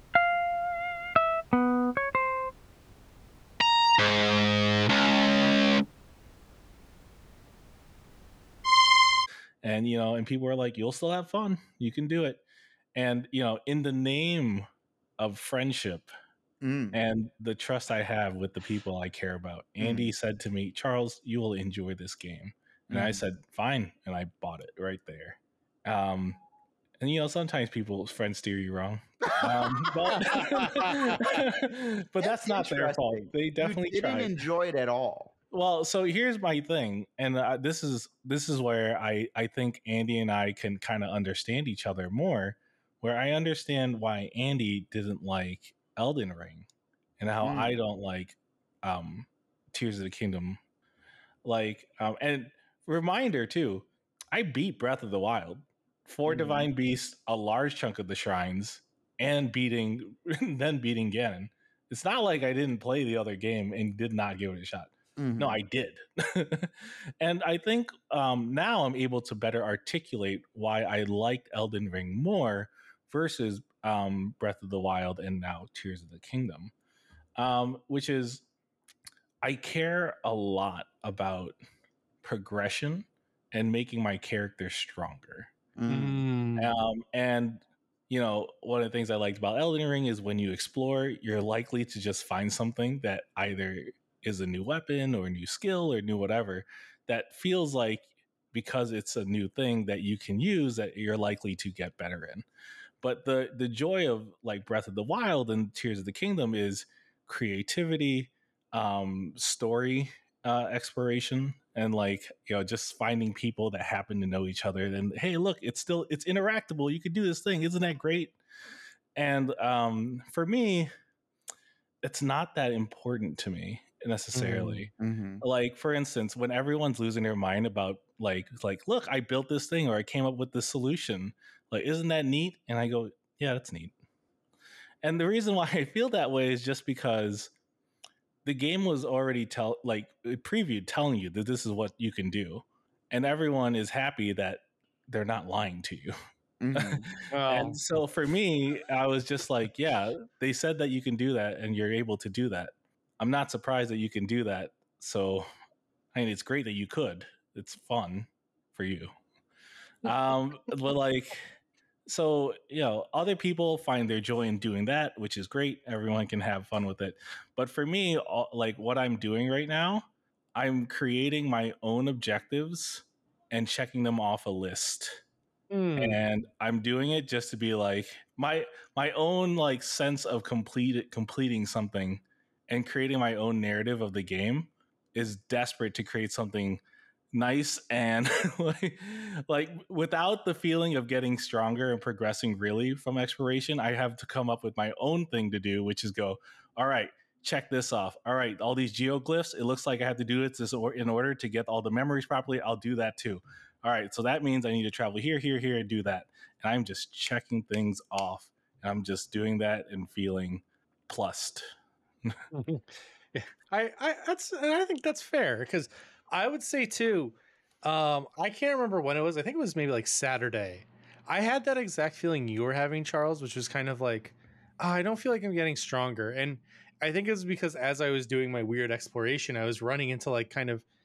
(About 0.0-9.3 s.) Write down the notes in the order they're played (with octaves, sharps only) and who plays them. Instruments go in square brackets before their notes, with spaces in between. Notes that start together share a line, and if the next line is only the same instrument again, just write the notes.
[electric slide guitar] F5
E5
B3
C#5
C5
[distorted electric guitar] A#5
G#2
C#2
[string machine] C6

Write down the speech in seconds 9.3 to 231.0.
And you know, and people are like, you'll still have fun. You can do it. And you know, in the name of friendship Mm. and the trust I have with the people I care about. Andy said to me, Charles, you will enjoy this game. And I Mhm. said, fine. And I bought it right there. Um, and you know, sometimes people's friends steer you wrong. Um, but but that's, not their fault. They definitely you didn't tried. enjoy it at all. Well, so here's my thing, and uh, this is this is where I I think Andy and I can kind of understand each other more. Where I understand why Andy didn't like Elden Ring, and how Mm. I don't like um, Tears of the Kingdom. Like, um, and reminder too, I beat Breath of the Wild, 4 Mhm. divine beasts, a large chunk of the shrines, and beating then beating Ganon. It's not like I didn't play the other game and did not give it a shot. Mhm. No, I did. and I think um, now I'm able to better articulate why I liked Elden Ring more versus um, Breath of the Wild and now Tears of the Kingdom, um, which is I care a lot about progression and making my character stronger. Mm. Um, and you know, one of the things I liked about Elden Ring is when you explore, you're likely to just find something that either is a new weapon or a new skill or new whatever that feels like because it's a new thing that you can use that you're likely to get better in. But the the joy of like Breath of the Wild and Tears of the Kingdom is creativity, um, story uh, exploration, and like you know just finding people that happen to know each other. And hey, look, it's still it's interactable. You could do this thing, isn't that great? And um, for me, it's not that important to me necessarily Mhm. like for instance when everyone's losing their mind about like like look i built this thing or i came up with this solution like isn't that neat and i go yeah that's neat and the reason why i feel that way is just because the game was already tell like it previewed telling you that this is what you can do and everyone is happy that they're not lying to you Mhm. Well, and so for me, I was just like, yeah, they said that you can do that and you're able to do that. I'm not surprised that you can do that. So, I mean, it's great that you could. It's fun for you. Um, but like, so, you know, other people find their joy in doing that, which is great. Everyone can have fun with it. But for me, all, like what I'm doing right now, I'm creating my own objectives and checking them off a list mm. and I'm doing it just to be like my my own like sense of complete completing something and creating my own narrative of the game is desperate to create something nice and like, like without the feeling of getting stronger and progressing really from exploration I have to come up with my own thing to do which is go all right check this off all right all these geoglyphs it looks like I have to do it in order to get all the memories properly I'll do that too all right, so that means I need to travel here, here, here, and do that. And I'm just checking things off. And I'm just doing that and feeling plussed. I, I that's and I think that's fair because I would say too. Um, I can't remember when it was. I think it was maybe like Saturday. I had that exact feeling you were having, Charles, which was kind of like, "Oh, I don't feel like I'm getting stronger. And I think it was because as I was doing my weird exploration, I was running into like kind of